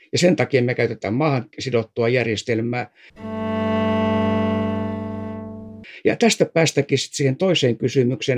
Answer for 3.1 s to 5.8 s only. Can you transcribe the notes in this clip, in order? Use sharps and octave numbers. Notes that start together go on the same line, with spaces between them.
G2 A3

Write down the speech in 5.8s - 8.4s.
Ja tästä päästäkin sitten siihen toiseen kysymykseen,